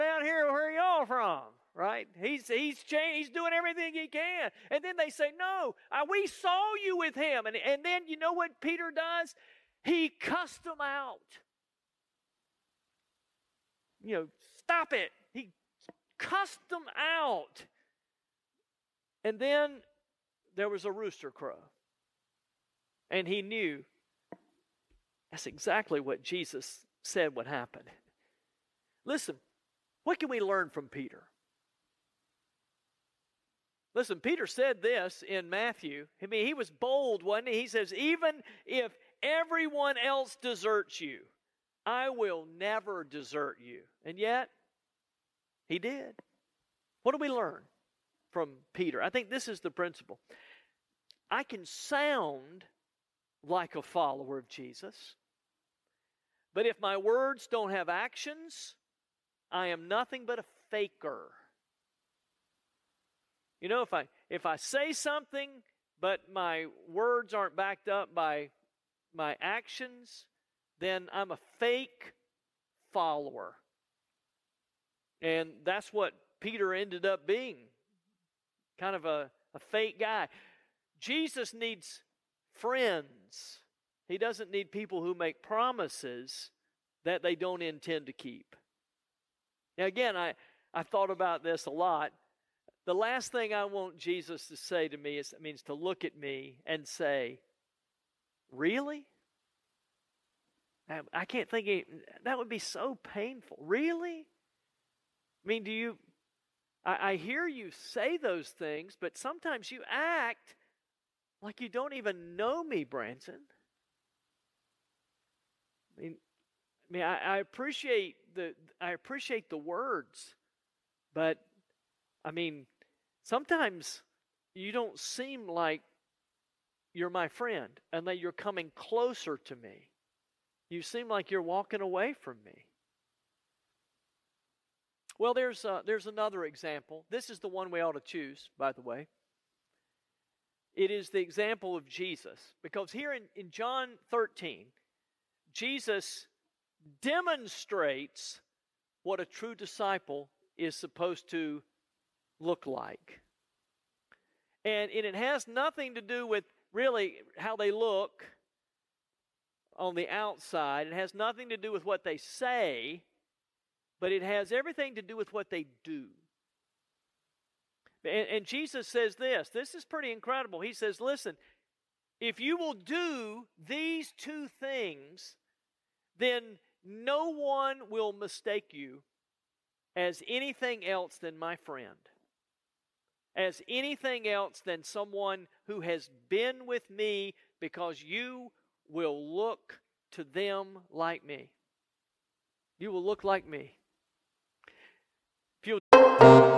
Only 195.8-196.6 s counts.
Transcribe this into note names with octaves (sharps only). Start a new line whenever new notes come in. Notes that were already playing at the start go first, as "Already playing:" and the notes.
C4 C5
C3 A#3 A#4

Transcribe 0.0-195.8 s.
down here where y'all from right? He's he's changed, he's doing everything he can. And then they say, "No, uh, we saw you with him." And and then you know what Peter does? He cussed them out. You know, stop it. Cussed them out. And then there was a rooster crow. And he knew that's exactly what Jesus said would happen. Listen, what can we learn from Peter? Listen, Peter said this in Matthew. I mean, he was bold, wasn't he? He says, Even if everyone else deserts you, I will never desert you. And yet, he did. What do we learn from Peter? I think this is the principle. I can sound like a follower of Jesus, but if my words don't have actions, I am nothing but a faker. you know, if I if I say something but my words aren't backed up by my actions, then I'm a fake follower. And that's what Peter ended up being kind of a, a fake guy. Jesus needs friends, he doesn't need people who make promises that they don't intend to keep. Now, again, I, I thought about this a lot. The last thing I want Jesus to say to me is means to look at me and say, Really? I can't think of, that would be so painful. Really? I mean, do you I, I hear you say those things, but sometimes you act like you don't even know me, Branson. I mean, I mean, I, I appreciate the I appreciate the words, but I mean, sometimes you don't seem like you're my friend and that you're coming closer to me. You seem like you're walking away from me. Well, there's, uh, there's another example. This is the one we ought to choose, by the way. It is the example of Jesus. Because here in, in John 13, Jesus demonstrates what a true disciple is supposed to look like. And, and it has nothing to do with really how they look on the outside, it has nothing to do with what they say but it has everything to do with what they do. And, and, Jesus says this this is pretty incredible. He says, Listen, if you will do these two things, then no one will mistake you as anything else than my friend, as anything else than someone who has been with me because you will look to them like me. You will look like me if you'll